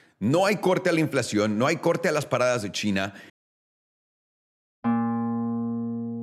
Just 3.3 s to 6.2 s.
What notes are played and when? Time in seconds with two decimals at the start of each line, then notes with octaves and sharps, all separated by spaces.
4.84 A#2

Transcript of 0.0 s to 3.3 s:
No hay corte a la inflación, no hay corte a las paradas de China.